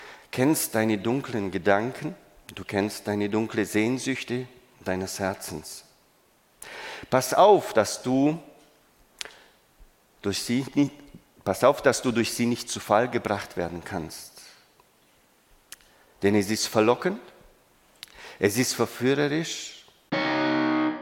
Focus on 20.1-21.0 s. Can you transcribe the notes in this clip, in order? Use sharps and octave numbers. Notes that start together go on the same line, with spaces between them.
D#4 C#5